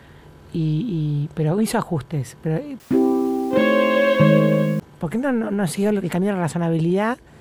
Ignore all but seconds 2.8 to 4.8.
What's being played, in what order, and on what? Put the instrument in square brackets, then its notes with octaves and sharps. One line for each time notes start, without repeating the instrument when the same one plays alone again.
[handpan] C4 E4 G4
[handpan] A3 D#4 [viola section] C5 C#5
[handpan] D#3 G#3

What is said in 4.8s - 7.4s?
¿Por qué no, no, siguió el camino de razonabilidad